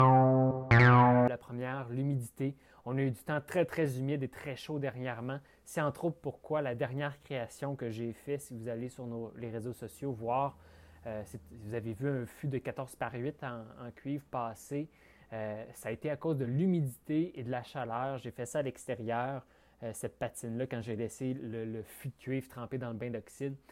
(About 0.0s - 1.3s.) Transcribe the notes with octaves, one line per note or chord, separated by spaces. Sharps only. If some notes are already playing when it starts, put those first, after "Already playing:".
Already playing: C3
A#2
B2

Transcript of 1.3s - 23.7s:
La première, l'humidité. On a eu du temps très, très humide et très chaud dernièrement. C'est entre autres pourquoi la dernière création que j'ai faite, si vous allez sur les réseaux sociaux voir, euh, vous avez vu un fût de 14 par 8 en, en cuivre passé. Euh, ça a été à cause de l'humidité et de la chaleur. J'ai fait ça à l'extérieur, euh, cette patine-là, quand j'ai laissé le, fût de cuivre trempé dans le bain d'oxyde.